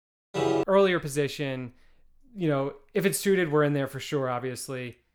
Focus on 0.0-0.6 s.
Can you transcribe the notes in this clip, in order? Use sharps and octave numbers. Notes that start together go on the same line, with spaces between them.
F#2 C#3 E3 G3